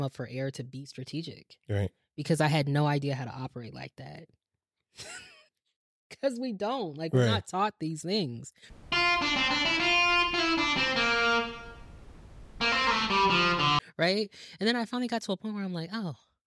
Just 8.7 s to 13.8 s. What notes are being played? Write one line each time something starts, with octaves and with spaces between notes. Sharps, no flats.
F4
D4
C4
D4
E4
F4
F4
E4
D4
C4
A#3
A#3
C4
A#3
A3
G3
F3
D3